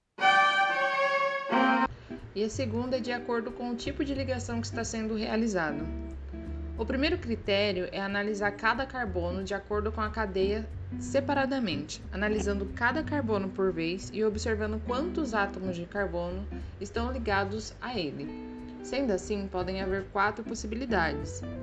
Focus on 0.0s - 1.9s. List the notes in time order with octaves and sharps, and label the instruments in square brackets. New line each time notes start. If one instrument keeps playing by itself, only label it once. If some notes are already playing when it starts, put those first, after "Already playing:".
[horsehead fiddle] D5 G5
C#5
A#3 C4